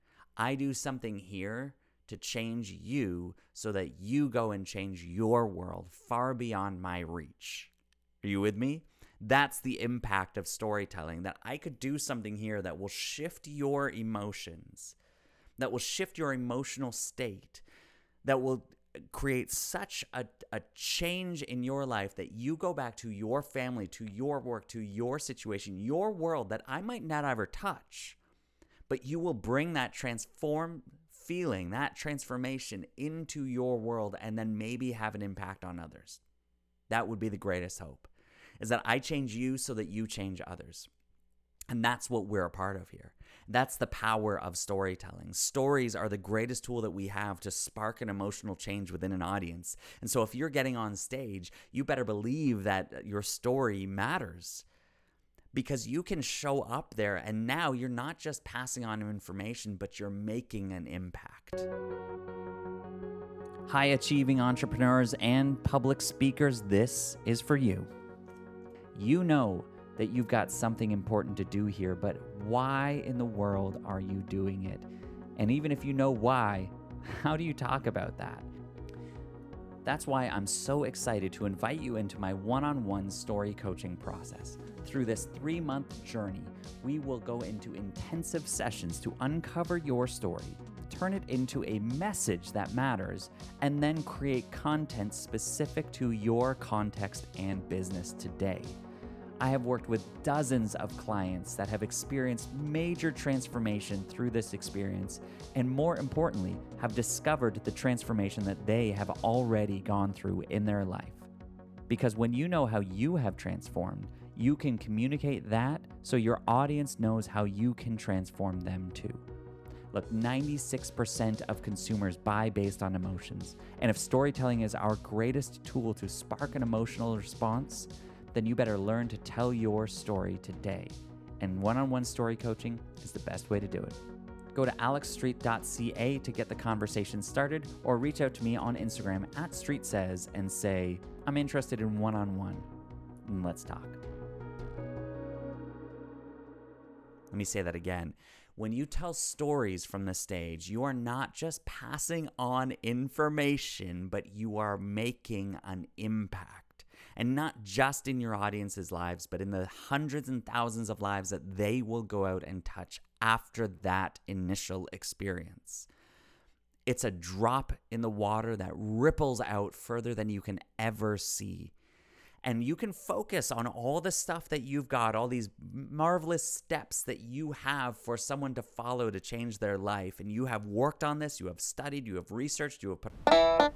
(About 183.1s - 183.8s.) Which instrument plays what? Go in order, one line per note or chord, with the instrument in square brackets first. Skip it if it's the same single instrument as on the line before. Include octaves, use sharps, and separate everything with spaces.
[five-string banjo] D4
E3 E4
D4